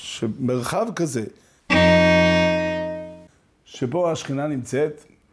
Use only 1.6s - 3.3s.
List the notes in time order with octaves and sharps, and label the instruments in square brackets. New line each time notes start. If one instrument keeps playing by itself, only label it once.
[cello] F2 D#4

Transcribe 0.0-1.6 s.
מרחב כזה,